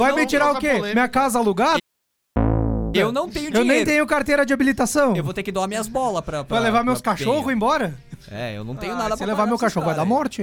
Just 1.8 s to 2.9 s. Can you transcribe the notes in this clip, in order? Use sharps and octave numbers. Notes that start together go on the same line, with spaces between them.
A1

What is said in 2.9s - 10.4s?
Eu não tenho Eu nem dinheiro. tenho carteira de habilitação. Eu vou ter que doar minhas bolas pra, pra. Vai levar meus cachorros embora? É, eu não tenho Ah, nada Se pra levar pagar meu cachorro, vai dar morte,